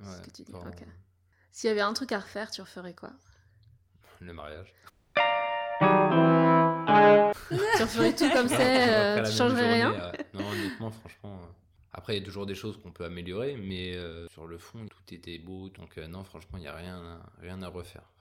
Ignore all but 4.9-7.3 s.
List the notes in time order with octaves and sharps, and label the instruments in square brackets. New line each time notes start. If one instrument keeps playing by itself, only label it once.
[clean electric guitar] D5 F5 A#5
[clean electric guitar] D#3 F#3 G#4 [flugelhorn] G3
[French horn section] E3 [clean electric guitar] C4 [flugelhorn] E4
[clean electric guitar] D3 [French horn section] G#3 [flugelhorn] G#5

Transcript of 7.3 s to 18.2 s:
tu referais tout comme ça, euh, tu changerais rien? Non, honnêtement, franchement. Après, il y a toujours des choses qu'on peut améliorer, mais euh, sur le fond, tout était beau. Donc, euh, non, franchement, il n'y a rien, rien à refaire.